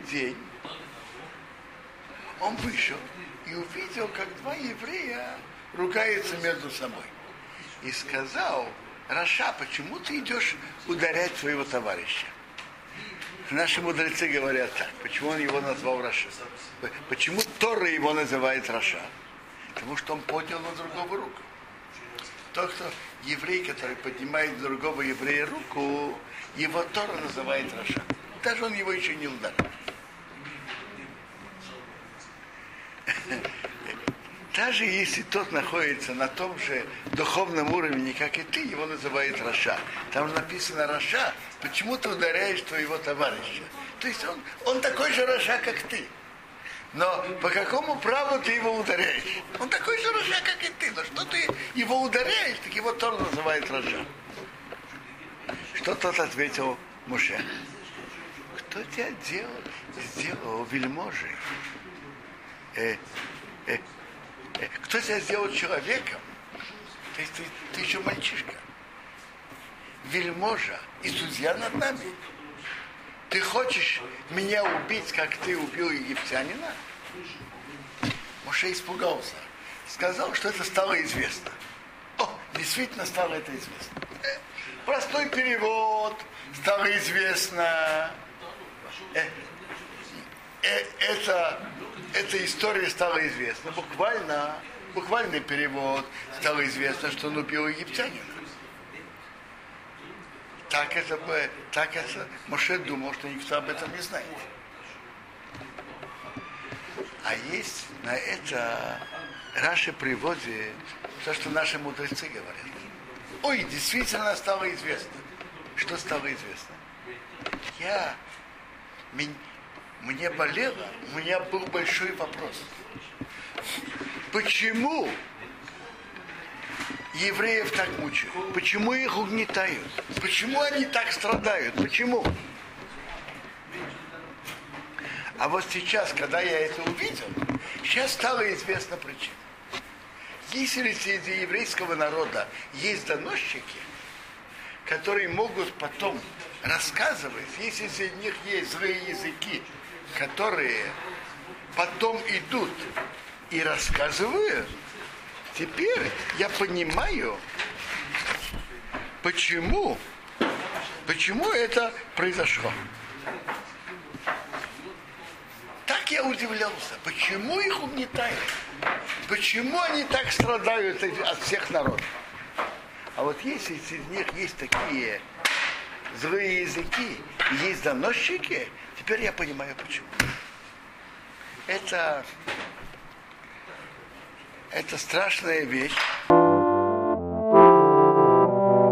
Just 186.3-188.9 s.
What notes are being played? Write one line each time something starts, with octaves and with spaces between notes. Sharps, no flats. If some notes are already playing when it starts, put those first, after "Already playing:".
Already playing: E3 D4 F4
G2
G2
A3
F2
A3
F3 E4 G4
D3
F3
B2
G3
B2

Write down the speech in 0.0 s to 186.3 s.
день он вышел и увидел, как два еврея ругаются между собой. И сказал, Раша, почему ты идешь ударять своего товарища? Наши мудрецы говорят так. Почему он его назвал רשע? Почему Тора его называет רשע? Потому что он поднял на другого руку. Тот, кто еврей, который поднимает другого еврея руку, его Тора называет רשע. Даже он его еще не ударил. Даже если тот находится на том же духовном уровне, как и ты, его называют רשע. Там написано רשע, почему ты ударяешь твоего товарища. То есть он, он такой же רשע, как ты. Но по какому праву ты его ударяешь? Он такой же רשע, как и ты. Но что ты его ударяешь, так его Тора называет רשע. Что тот ответил Моше? Кто тебя делал, сделал вельможей? Э, э, э, кто тебя сделал человеком? Есть ты, ты еще мальчишка. Вельможа и судья над нами. Ты хочешь меня убить, как ты убил египтянина? Моше испугался. Сказал, что это стало известно. О, действительно стало это известно. Простой перевод, стало известно. Э, э, это, эта история стала известна. Буквально, буквальный перевод стало известно, что он убил египтянина так это так это, Моше думал, что никто об этом не знает. А есть на это Раши приводит то, что наши мудрецы говорят. Ой, действительно стало известно. Что стало известно? Я, мне болело, у меня был большой вопрос. Почему евреев так мучают? Почему их угнетают? Почему они так страдают? Почему? А вот сейчас, когда я это увидел, сейчас стало известна причина. Если среди еврейского народа есть доносчики, которые могут потом рассказывать, если среди них есть злые языки, которые потом идут и рассказывают, Теперь я понимаю, почему, почему это произошло. Так я удивлялся, почему их угнетают, почему они так страдают от всех народов. А вот если среди них есть такие злые языки, есть доносчики, теперь я понимаю почему. Это это страшная вещь,